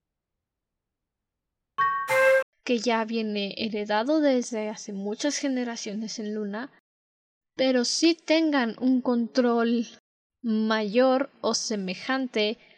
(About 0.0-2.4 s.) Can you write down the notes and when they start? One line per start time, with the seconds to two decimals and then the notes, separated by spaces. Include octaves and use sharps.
1.78 C#6 G6 A#6
2.09 C5 A5 C7